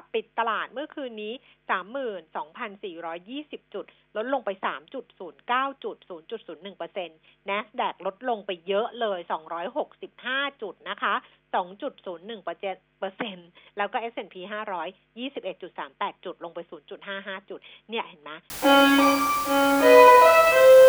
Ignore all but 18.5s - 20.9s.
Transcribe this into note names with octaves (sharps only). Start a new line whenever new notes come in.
C#4
D6
C#4
B4 D#5
E5
C5